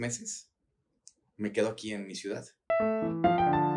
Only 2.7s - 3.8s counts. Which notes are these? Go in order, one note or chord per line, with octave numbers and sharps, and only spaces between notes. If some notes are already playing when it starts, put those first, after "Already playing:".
Already playing: E5
A3
E3
F3 F5
G5
D3
A5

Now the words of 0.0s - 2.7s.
meses. Me quedo aquí en mi ciudad